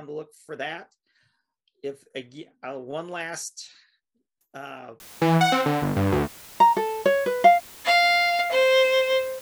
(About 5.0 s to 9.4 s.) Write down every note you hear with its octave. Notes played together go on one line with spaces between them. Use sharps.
E3
F#5
C4
D3
G1
G2
D2
A#5
A4
C#5
B4
F5
F5
C5